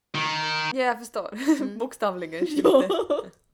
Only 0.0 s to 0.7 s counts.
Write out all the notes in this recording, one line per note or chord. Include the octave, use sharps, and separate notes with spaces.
D#3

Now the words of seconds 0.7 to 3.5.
Ja jag förstår. Mm. Bokstavligen Ja.